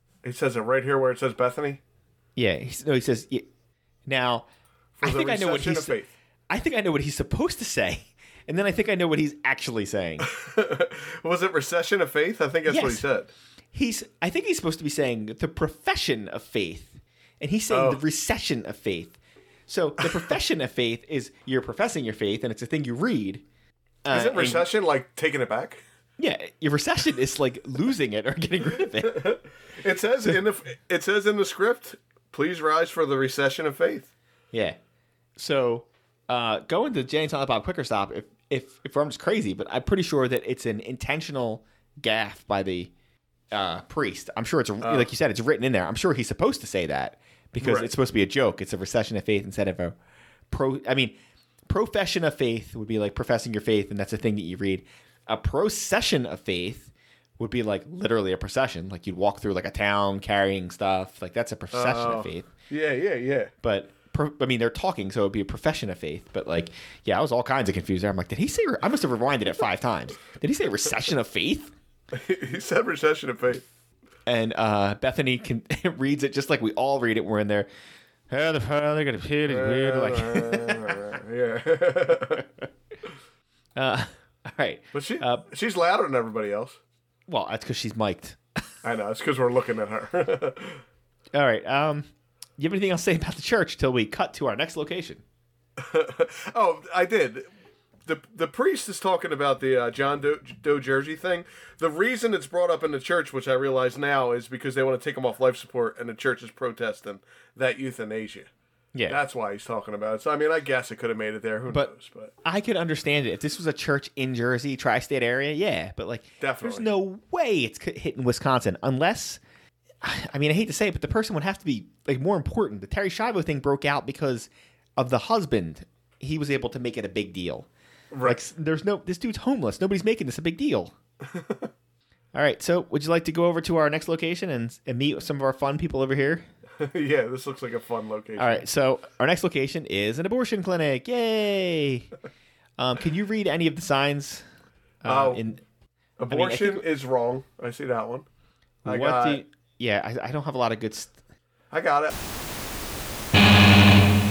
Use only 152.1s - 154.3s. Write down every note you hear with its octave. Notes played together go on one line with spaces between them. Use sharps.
G2 G#3